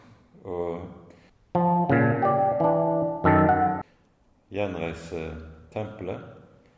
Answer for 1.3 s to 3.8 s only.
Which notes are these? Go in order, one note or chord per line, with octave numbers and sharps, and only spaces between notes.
F3
A#2 C#3
G4 D5
E3 D4
F#2 D#3 A4
F#5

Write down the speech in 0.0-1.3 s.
å